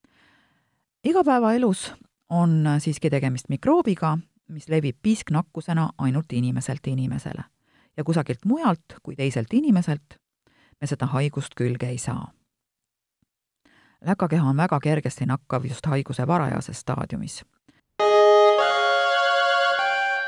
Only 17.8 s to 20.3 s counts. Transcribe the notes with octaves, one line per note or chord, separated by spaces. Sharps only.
G#4 D#5
C#5 F5 F#6
G5